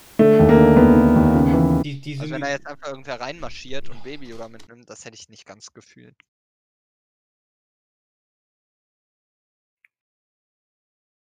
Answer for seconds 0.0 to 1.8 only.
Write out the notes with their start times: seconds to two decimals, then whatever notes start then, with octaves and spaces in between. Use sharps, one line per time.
0.19 D3 A3
0.39 D#2
0.49 A#3
0.57 D3
0.77 D#2 B3
0.96 D3
1.16 D#2
1.35 C#3
1.53 E3